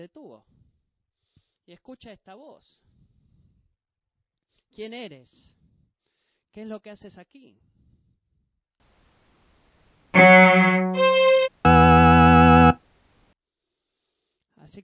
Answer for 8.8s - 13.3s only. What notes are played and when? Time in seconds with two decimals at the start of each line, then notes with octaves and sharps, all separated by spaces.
10.15 F#3
10.95 C5
11.65 E2 B3 F#5 G#5 E6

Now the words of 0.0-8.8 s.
detuvo. Y escucha esta voz. ¿Quién eres? ¿Qué es lo que haces aquí?